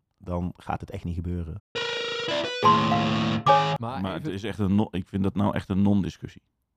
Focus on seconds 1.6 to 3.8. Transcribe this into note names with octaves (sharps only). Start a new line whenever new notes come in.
A#4 B4
E4 D5
B4
D#2 A2 G#4 A5 C6
F5
D#3 G#4 C#5 G#5 D6